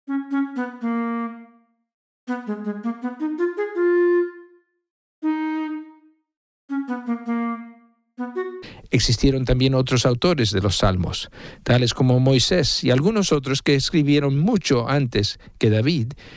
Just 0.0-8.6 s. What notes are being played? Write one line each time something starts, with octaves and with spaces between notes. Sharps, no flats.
C#4
C#4
B3
A#3
B3
G#3
G#3
A#3
B3
D#4
F4
G#4
F4
D#4
C#4
B3
A#3
A#3
B3
F#4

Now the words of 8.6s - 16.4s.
Existieron también otros autores de los salmos, tales como Moisés y algunos otros que escribieron mucho antes que David